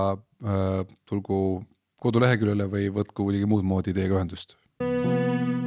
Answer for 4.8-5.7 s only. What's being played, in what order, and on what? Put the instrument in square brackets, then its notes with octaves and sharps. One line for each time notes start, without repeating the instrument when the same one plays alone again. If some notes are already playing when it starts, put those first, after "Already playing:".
Already playing: [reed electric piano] D2 C#3 F3 [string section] B3
[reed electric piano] C3 F3 A#3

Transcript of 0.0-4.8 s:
äh,, tulgu koduleheküljele või võtku kuidagi muud moodi teiega ühendust.